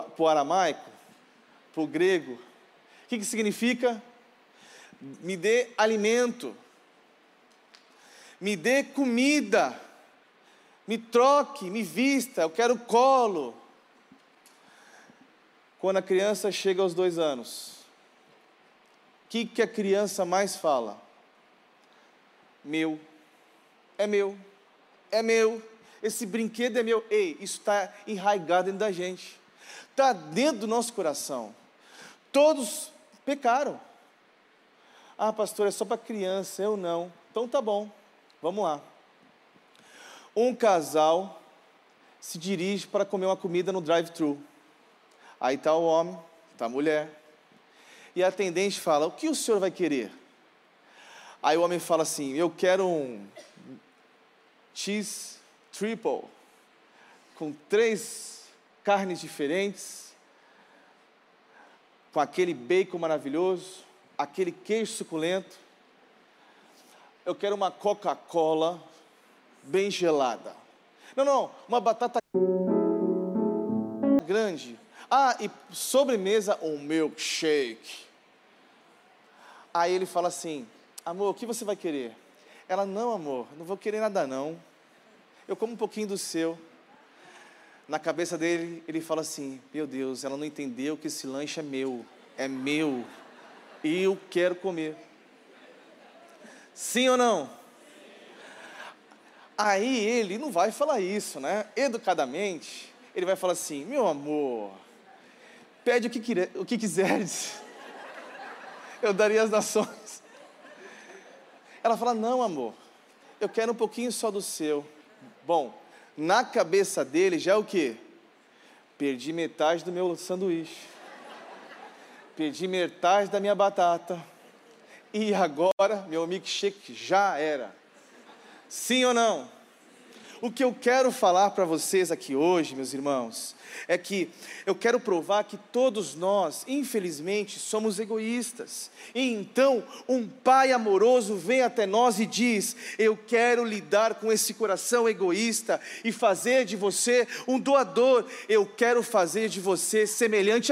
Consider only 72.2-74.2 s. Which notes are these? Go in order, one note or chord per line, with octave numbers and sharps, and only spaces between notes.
F#3
A3 E4 G#4
F#3
A3 E4 G#4
A2
C#4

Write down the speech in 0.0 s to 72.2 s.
para o aramaico, para o grego, o que, que significa? Me dê alimento, me dê comida, me troque, me vista, eu quero colo. Quando a criança chega aos dois anos, o que, que a criança mais fala? Meu, é meu, é meu, esse brinquedo é meu. Ei, isso está enraigado dentro da gente, está dentro do nosso coração. Todos pecaram. Ah, pastor, é só para criança, eu não. Então tá bom, vamos lá. Um casal se dirige para comer uma comida no drive-thru. Aí está o homem, está a mulher. E a atendente fala: O que o senhor vai querer? Aí o homem fala assim: Eu quero um cheese triple, com três carnes diferentes, com aquele bacon maravilhoso, aquele queijo suculento. Eu quero uma Coca-Cola bem gelada. Não, não, uma batata